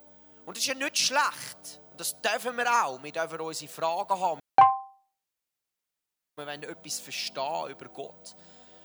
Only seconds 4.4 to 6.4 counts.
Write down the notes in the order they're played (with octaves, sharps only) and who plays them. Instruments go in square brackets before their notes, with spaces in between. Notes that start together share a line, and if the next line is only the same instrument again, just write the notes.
[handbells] G5 C6